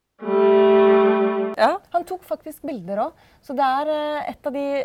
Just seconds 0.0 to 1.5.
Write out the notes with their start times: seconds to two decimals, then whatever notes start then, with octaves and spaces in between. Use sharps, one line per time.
0.23 G3 A3